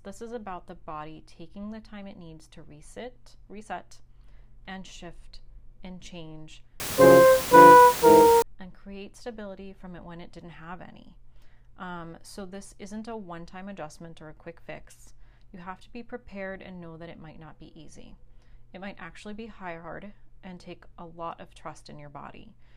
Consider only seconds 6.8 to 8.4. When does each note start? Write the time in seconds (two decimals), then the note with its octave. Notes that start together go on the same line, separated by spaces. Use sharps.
6.99 F#2 C#3 F3 C5
7.51 G2 D3 F3 B4
8.03 G#2 E3 A#4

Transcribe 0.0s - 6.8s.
This is about the body taking the time it needs to reset, reset, and shift and change